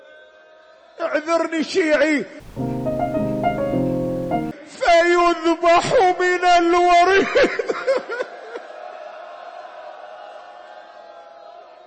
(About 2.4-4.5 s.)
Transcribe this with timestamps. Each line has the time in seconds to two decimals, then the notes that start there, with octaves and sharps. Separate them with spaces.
2.56 C3 D#3 A#3
2.86 D#5
2.99 F5
3.14 C3 D#3 G#3 D#4 D#5
3.43 F5
3.58 C#5
3.72 C3 F3 C4 D#4
4.31 D#3 A#3 F5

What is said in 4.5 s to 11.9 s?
فيذبح من الوريد.